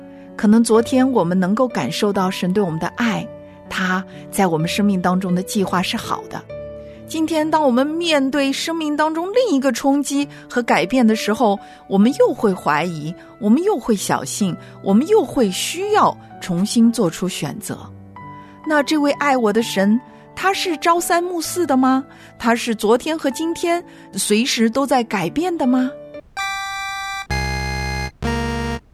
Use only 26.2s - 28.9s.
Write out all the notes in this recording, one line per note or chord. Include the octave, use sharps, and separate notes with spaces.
G5 D6 B6
C2 G#5 C7
C#2 A#3 A#5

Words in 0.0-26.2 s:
可能昨天我们能够感受到神对我们的爱，他在我们生命当中的计划是好的。今天，当我们面对生命当中另一个冲击和改变的时候，我们又会怀疑，我们又会小心，我们又会需要重新做出选择。那这位爱我的神，他是朝三暮四的吗？他是昨天和今天随时都在改变的吗？